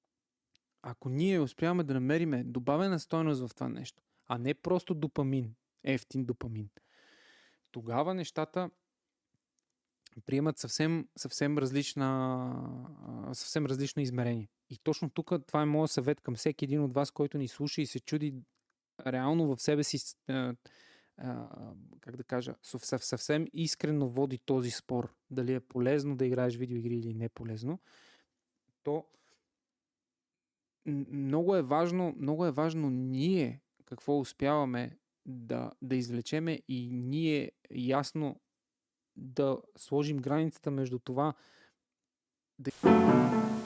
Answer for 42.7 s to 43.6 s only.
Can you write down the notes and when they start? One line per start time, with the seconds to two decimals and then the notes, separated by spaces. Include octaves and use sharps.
42.83 G2 C#3 F#3 A3
43.07 B2 D3
43.32 A3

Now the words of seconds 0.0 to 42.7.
ако ние успяваме да намериме добавена стойност в това нещо, а не просто допамин, ефтин допамин, тогава нещата приемат съвсем, съвсем, различна, съвсем различно измерение. И точно тук това е моят съвет към всеки един от вас, който ни слуша и се чуди реално в себе си, как да кажа, съвсем искрено води този спор, дали е полезно да играеш видеоигри или не е полезно, то много е важно, много е важно ние какво успяваме да, да извлечеме и ние ясно да сложим границата между това да